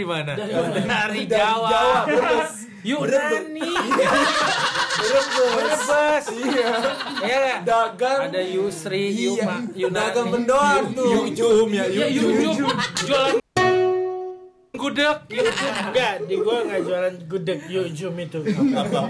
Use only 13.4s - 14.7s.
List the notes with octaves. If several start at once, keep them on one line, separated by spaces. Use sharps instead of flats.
F#4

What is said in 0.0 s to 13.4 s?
mana? Dari, Dari Jawa. Jawa, beres. Yunani. Brebes. Iya. Iya? Dagang. Ada Yusri, Iya. Yuma, Yunani. Dagang mendoan tuh. Yujum ya, Iya, Yujum. Jualan